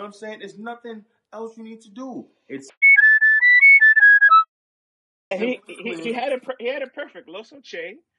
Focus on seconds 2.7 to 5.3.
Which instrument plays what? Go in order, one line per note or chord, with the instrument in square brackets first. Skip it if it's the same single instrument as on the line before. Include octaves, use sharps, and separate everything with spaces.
[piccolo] C#7
G#6
A6
A6
B6
C#7
A6
A6
G#6
G#6
E6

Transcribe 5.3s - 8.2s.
he, he, he, had a he had a perfect Loso Che,